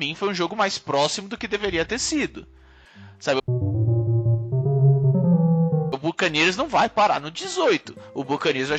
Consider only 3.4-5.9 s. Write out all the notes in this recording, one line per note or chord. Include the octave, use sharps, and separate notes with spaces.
B2
G2
A2
A#2
A#2
A#2
C3
C#3
C3
C#3
C3
F#3
F3
E3
D#3